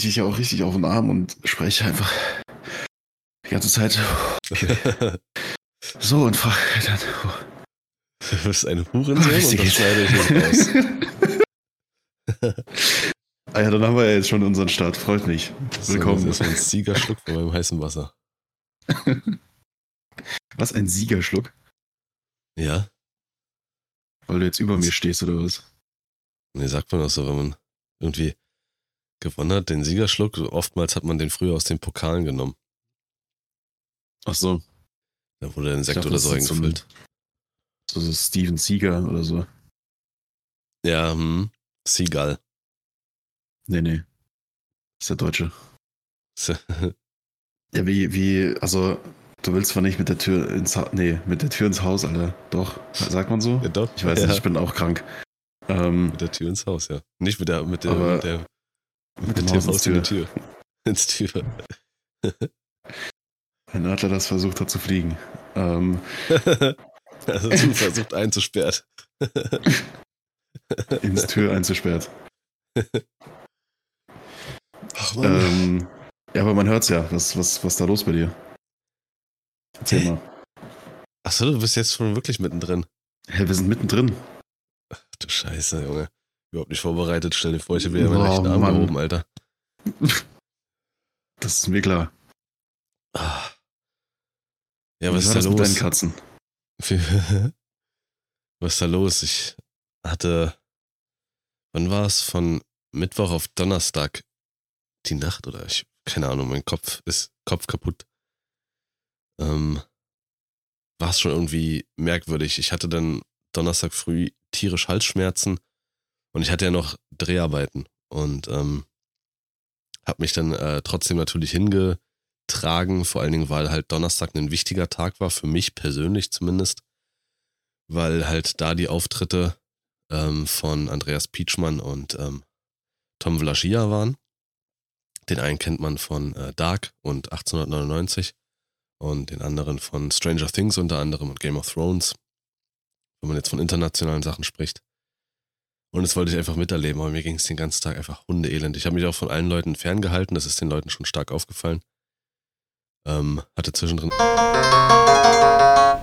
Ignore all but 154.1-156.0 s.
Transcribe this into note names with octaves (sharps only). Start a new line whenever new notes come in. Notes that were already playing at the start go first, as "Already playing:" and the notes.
Already playing: C5
A#3
A#3
C3
C5
C3 C#5
A#3 C#5
C#3 F5
G#5
A#3 F#5
F5
C#3
C#3
C#4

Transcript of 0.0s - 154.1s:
dich ja auch richtig auf den Arm und spreche einfach die ganze Zeit. So, und dann. Du bist ein Hurensohn Wie und das schneide ich nicht raus. ah ja, dann haben wir ja jetzt schon unseren Start. Freut mich. Willkommen. Das ist ein Siegerschluck von meinem heißen Wasser. Was, ein Siegerschluck? Ja? Weil du jetzt über mir stehst oder was? Nee, sagt man auch so, wenn man irgendwie gewonnen hat, den Siegerschluck. Oftmals hat man den früher aus den Pokalen genommen. Ach so. Da wurde ein Sekt oder so eingefüllt. So, so Steven Seager oder so. Ja, hm. Seagull. Nee, nee. Ist der Deutsche. Ja, wie, wie, also, du willst zwar nicht mit der Tür ins Haus, nee, mit der Tür ins Haus, Alter. Doch, sagt man so? ja, doch. Ich weiß ja. nicht, ich bin auch krank. Ähm, Mit der Tür ins Haus, ja. Nicht mit der, mit der, mit der, mit mit Haus dem ins Haus in die Tür. Tür. Ins Tür. Ein Adler, das versucht hat zu fliegen. Ähm, also versucht einzusperren. ins Tür einzusperrt. Ach Ähm, ja, aber man hört's ja. Was, was, was ist da los bei dir? Erzähl Hä? mal. Achso, du bist jetzt schon wirklich mittendrin. Hey, wir sind mittendrin. Ach, du Scheiße, Junge. Überhaupt nicht vorbereitet. Stell dir vor, ich habe ja meinen Oh, rechten Arm Mann. gehoben, Alter. Das ist mir klar. Ah. Ja, was ist da das mit deinen los? Katzen? was ist da los? Ich hatte, wann war es? Von Mittwoch auf Donnerstag die Nacht oder ich, keine Ahnung, mein Kopf ist Kopf kaputt. Ähm, war es schon irgendwie merkwürdig. Ich hatte dann Donnerstag früh tierisch Halsschmerzen und ich hatte ja noch Dreharbeiten und ähm, habe mich dann äh, trotzdem natürlich hingetragen, vor allen Dingen, weil halt Donnerstag ein wichtiger Tag war, für mich persönlich zumindest, weil halt da die Auftritte ähm, von Andreas Pietschmann und ähm, Tom Vlaschia waren. Den einen kennt man von äh, Dark und 1899 und den anderen von Stranger Things unter anderem und Game of Thrones, wenn man jetzt von internationalen Sachen spricht. Und das wollte ich einfach miterleben, aber mir ging es den ganzen Tag einfach hundeelend. Ich habe mich auch von allen Leuten ferngehalten, das ist den Leuten schon stark aufgefallen. Ähm, hatte zwischendrin